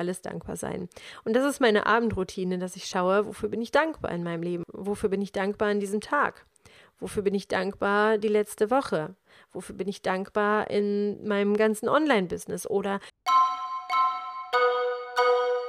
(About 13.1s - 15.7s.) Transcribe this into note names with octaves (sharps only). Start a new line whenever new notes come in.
F#5 C6 E6
F#5 C6 E6
B4 F#5 B5 D#6 F#6
B4 F#5 B5 D#6 F#6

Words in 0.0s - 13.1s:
alles dankbar sein. Und das ist meine Abendroutine, dass ich schaue, wofür bin ich dankbar in meinem Leben? Wofür bin ich dankbar an diesem Tag? Wofür bin ich dankbar die letzte Woche? Wofür bin ich dankbar in meinem ganzen Online-Business oder